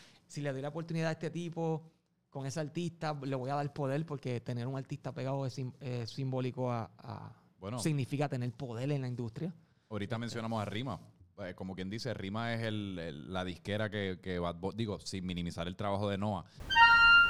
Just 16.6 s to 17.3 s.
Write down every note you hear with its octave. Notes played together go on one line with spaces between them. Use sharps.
G6
A#5
F6